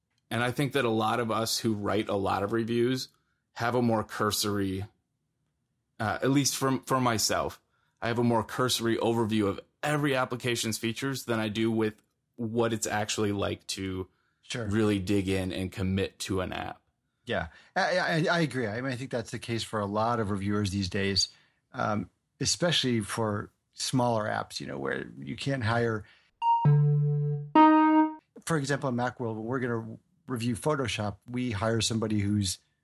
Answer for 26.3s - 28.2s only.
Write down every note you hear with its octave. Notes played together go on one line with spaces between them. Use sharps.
A#5
D3
D#4 A#5